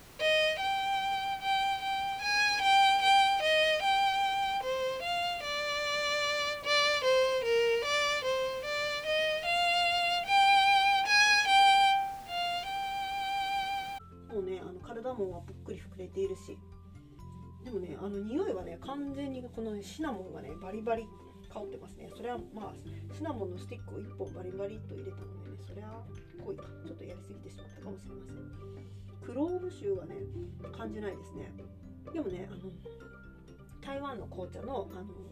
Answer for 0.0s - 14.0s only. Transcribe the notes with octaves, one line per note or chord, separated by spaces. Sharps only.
D#5
G5
G5
G5
G#5
G5
G5
D#5
G5
C5
F5
D5
D5
C5
A#4
D5
C5
D5
D#5
F5
G5
G#5
G5
F5
G5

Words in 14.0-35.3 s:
もうねあのカルダモンはぷっくり膨れているしでもねあの匂いはね完全にこの、シナモンがねバリバリ香ってますね。それはまあ シナモンのスティックを1本バリバリっと入れたのでねそれは 濃いか。ちょっとやりすぎてしまったかもしれません。クローブ臭はね感じないですね。でもねあの台湾の紅茶のあの